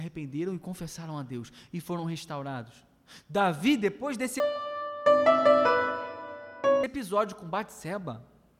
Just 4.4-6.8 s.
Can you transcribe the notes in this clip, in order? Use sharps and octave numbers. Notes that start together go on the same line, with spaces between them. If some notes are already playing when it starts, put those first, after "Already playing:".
Already playing: D5
D5
E5
D5
B4
C#5